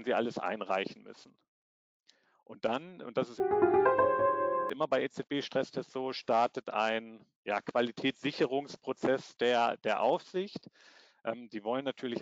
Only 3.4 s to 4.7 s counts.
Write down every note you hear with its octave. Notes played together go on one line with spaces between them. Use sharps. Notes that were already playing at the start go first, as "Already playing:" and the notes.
Already playing: F#4 G4
G#4
F4
G4
C5
C5
C#5
C#5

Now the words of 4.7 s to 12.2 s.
immer bei EZB-Stresstests so, startet ein ja, Qualitätssicherungsprozess der, der Aufsicht. Ähm, die wollen natürlich